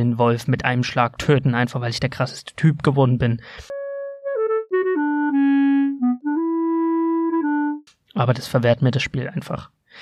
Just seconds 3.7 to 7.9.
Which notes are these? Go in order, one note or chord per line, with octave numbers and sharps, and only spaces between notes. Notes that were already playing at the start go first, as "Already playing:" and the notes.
Already playing: C#5
C#5
A4
A4
F#4
F#4
D4
C#4
B3
D4
E4
E4
D4